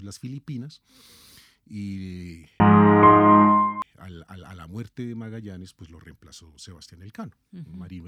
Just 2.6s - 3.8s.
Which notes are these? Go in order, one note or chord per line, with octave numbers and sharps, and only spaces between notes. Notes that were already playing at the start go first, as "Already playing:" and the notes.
Already playing: G#2 F3 G#3
C6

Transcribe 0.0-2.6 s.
las Filipinas y